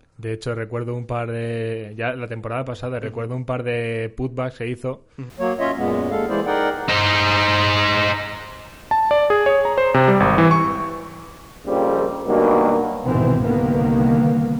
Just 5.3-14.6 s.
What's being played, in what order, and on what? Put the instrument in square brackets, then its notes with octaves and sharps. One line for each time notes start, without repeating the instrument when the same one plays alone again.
[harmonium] F#3 A#3 C#5
C#4 F4 C#5 D#5 E5
F#2 A#2 G#3 B3
D#2 G#3 A4 F5
E3 G#3 E4 G#4 C5 D5
D#4 G#4 A#4 D5 F#5 G5
[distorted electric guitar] D#4 C5
[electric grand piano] A5
D5
G#4
C#5
A#5
C5
C3
G3
G#1
E3
C#6
[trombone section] A#1 F2 C#3 G3 A#3 C4
G2 B2 D#3 F#3 A#3
[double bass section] C2 G#2 B2 D#3 E3 C4
C2 D3 D#3 A#3 B3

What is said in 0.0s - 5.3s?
De hecho, recuerdo un par de. Ya la temporada pasada, recuerdo un par de putbacks que hizo.